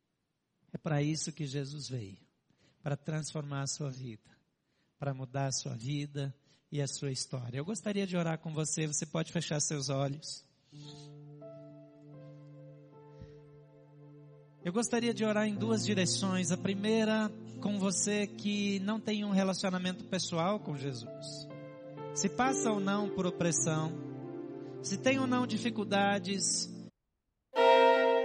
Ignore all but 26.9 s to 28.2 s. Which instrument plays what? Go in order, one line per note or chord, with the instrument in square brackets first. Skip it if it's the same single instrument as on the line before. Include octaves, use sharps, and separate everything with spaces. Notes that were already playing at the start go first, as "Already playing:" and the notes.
[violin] C4 E5 [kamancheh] A#4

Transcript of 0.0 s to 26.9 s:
É para isso que Jesus veio para transformar a sua vida, para mudar a sua vida e a sua história. Eu gostaria de orar com você, você pode fechar seus olhos. Eu gostaria de orar em duas direções. A primeira, com você que não tem um relacionamento pessoal com Jesus. Se passa ou não por opressão, se tem ou não dificuldades